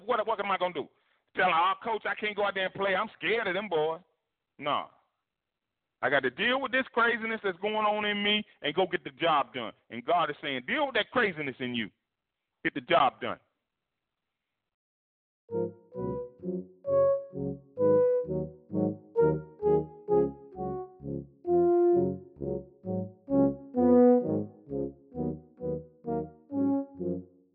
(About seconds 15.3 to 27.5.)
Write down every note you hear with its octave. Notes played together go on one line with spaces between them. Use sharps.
G#2 F3 A#4
C#2 B2 F#3 B4
F#2 F3
F#2 C#3 F#3 C#5
C#2 C#3 F#3
G#2 D#3 F#3 B4
D#2 D#3 F#3
G#2 D#3 F#3
D#2 D#3 F#3 A#4
D#2 D#3 F#3 G#4
C#2 C#3 F3 G#4
C#2 C#3 F#3 F#4
C#2 C#3 F3
F2 F3 F4
F#2 C#3 F#3
C#2 C#3 F#3
G#2 F#3
C#2 C#3 F#3 C#4
F2 F3 B3
G#2 D#3 F#3
C#2 C#3 F3
D#2 D#3 F#3 B3
D#2 D#3 F#3 B3
D#2 D#3 F#3 A#3
G#2 F#3 C#4
F#2 F3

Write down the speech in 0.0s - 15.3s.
what, what am I gonna do? Tell our coach I can't go out there and play. I'm scared of them boys. No, I got to deal with this craziness that's going on in me and go get the job done. And God is saying, deal with that craziness in you. Get the job done.